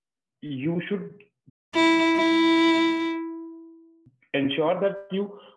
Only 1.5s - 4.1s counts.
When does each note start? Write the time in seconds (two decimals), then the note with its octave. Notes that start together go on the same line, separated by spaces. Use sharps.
1.75 E4
2.16 E4